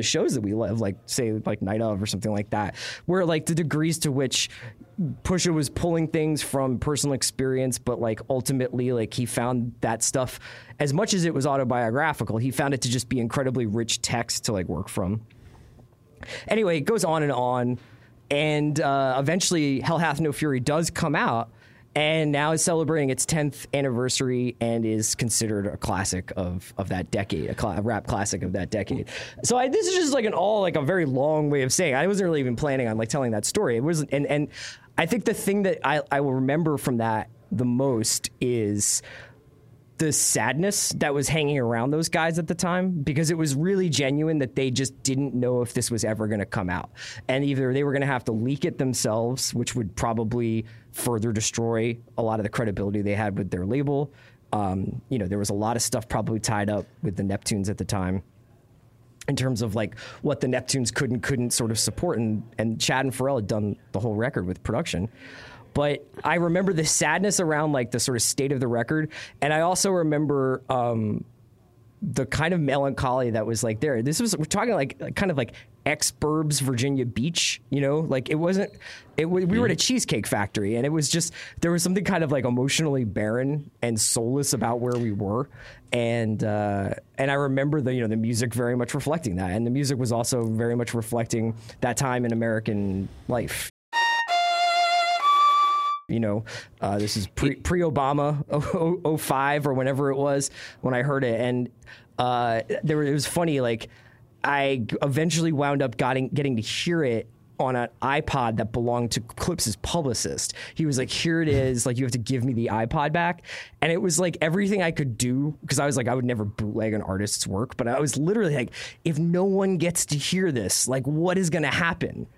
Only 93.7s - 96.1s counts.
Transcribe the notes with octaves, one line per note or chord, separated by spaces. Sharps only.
A#5
F5
D6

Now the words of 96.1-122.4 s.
You know, uh, this is pre pre Obama 05 or whenever it was when I heard it, and uh, there were, it was funny like. I eventually wound up getting getting to hear it on an iPod that belonged to Clipse's publicist. He was like, "Here it is. Like, you have to give me the iPod back." And it was like everything I could do because I was like, I would never bootleg an artist's work, but I was literally like, if no one gets to hear this, like, what is going to happen?